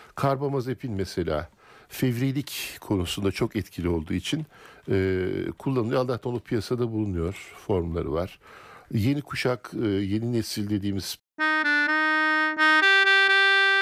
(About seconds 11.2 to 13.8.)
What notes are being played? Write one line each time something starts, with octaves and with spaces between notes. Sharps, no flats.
D#4
D4
D#4
D#4
G4
G4
G4